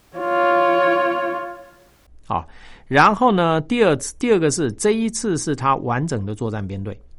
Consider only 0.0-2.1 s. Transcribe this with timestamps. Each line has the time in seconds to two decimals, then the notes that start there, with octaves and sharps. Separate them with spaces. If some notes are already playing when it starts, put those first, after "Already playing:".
0.17 F4 C#5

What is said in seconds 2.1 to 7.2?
啊。然后呢，第二次第二个是这一次是他完整的作战编队。